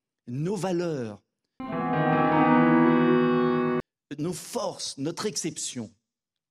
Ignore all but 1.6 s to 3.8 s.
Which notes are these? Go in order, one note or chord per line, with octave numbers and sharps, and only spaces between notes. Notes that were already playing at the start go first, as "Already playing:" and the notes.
Already playing: C4
E3 A3
B3
D#3 B3
C4
E3
C4
B3 D#4
E4
F#4